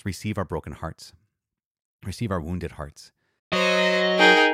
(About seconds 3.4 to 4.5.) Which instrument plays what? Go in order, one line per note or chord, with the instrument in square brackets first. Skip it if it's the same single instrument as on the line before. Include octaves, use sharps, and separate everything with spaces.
[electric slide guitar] F#3 [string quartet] C5 [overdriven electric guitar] D#5
[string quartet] D#4 G#4 A#4 [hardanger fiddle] G5